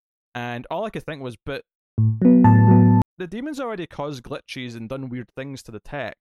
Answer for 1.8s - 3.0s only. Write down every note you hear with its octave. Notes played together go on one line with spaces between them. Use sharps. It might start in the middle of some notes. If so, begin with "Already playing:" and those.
A2
F#3 B3
A2 A5
F#3 B3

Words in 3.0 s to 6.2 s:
the demon's already caused glitches and done weird things to the tech.